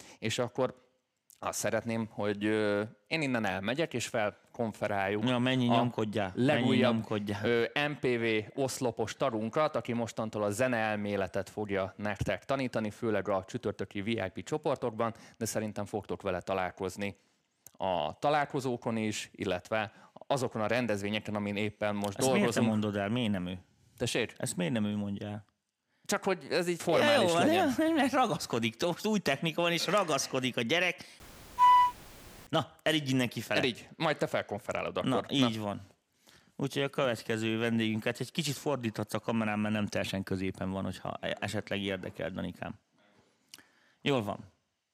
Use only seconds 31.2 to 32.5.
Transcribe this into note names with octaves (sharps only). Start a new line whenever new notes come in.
B5